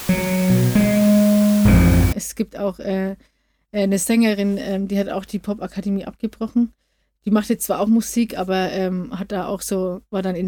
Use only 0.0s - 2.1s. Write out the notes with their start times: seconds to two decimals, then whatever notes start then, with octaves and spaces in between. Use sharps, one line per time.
0.09 F#3
0.50 B2
0.75 G#3
1.65 A1 F2 G#2 F3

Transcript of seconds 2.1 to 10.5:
Es gibt auch äh, eine Sängerin, ähm, die hat auch die Popakademie abgebrochen. Die macht jetzt zwar auch Musik, aber ähm, hat da auch so, war dann in